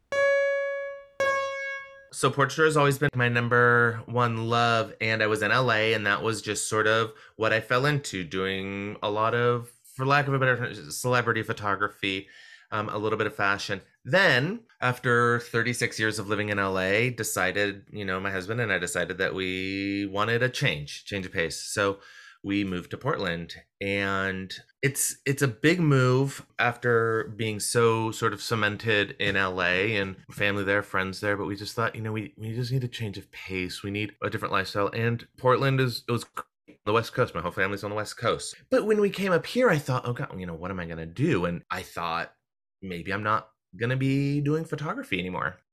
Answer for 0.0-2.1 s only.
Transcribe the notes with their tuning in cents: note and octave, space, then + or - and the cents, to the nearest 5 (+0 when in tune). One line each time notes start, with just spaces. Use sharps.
C#5 +10
C#5 -25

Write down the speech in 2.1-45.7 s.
So portraiture has always been my number one love. And I was in LA, and that was just sort of what I fell into doing a lot of, for lack of a better term, celebrity photography, um, a little bit of fashion. Then, after 36 years of living in LA, decided, you know, my husband and I decided that we wanted a change, change of pace. So we moved to Portland and it's it's a big move after being so sort of cemented in LA and family there, friends there, but we just thought, you know, we, we just need a change of pace. We need a different lifestyle. And Portland is it was the West Coast. My whole family's on the West Coast. But when we came up here, I thought, oh god, you know, what am I gonna do? And I thought maybe I'm not gonna be doing photography anymore.